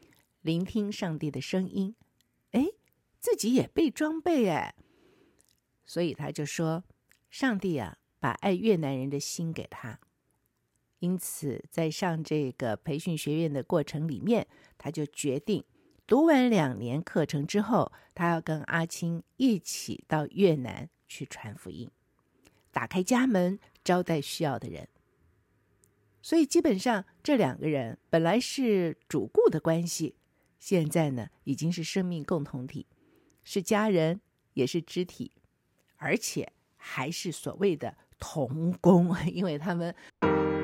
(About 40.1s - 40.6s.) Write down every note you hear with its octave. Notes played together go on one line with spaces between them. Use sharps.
F2 D#3 G3 A#4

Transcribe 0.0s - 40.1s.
聆听上帝的声音。哎。自己也被装备哎，所以他就说：“上帝啊，把爱越南人的心给他。”因此，在上这个培训学院的过程里面，他就决定读完两年课程之后，他要跟阿青一起到越南去传福音，打开家门招待需要的人。所以，基本上这两个人本来是主顾的关系，现在呢，已经是生命共同体。是家人，也是肢体，而且还是所谓的同工， 因为他们